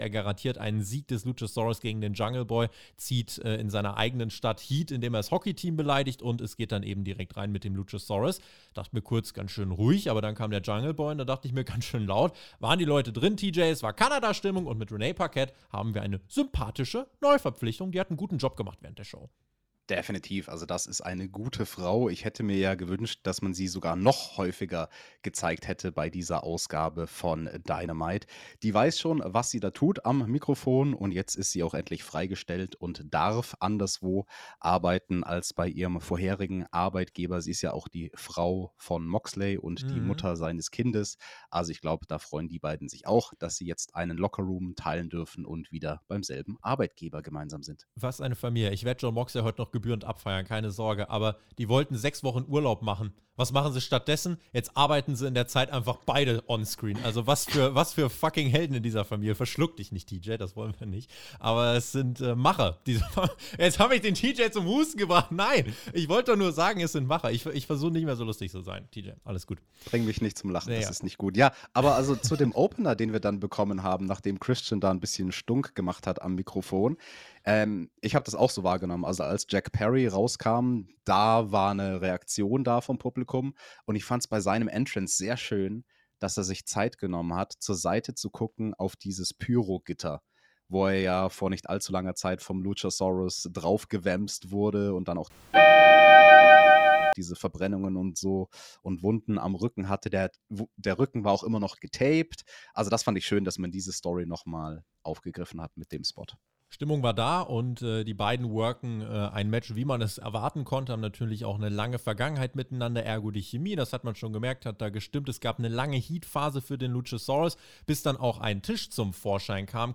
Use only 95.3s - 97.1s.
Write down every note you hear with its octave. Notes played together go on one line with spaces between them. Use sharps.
D#5 G5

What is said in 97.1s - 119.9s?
diese Verbrennungen und so und Wunden am Rücken hatte. Der, der Rücken war auch immer noch getaped. Also das fand ich schön, dass man diese Story nochmal aufgegriffen hat mit dem Spot. Stimmung war da und äh, die beiden worken äh, ein Match, wie man es erwarten konnte, haben natürlich auch eine lange Vergangenheit miteinander, ergo die Chemie, das hat man schon gemerkt, hat da gestimmt. Es gab eine lange Heat-Phase für den Luchasaurus, bis dann auch ein Tisch zum Vorschein kam.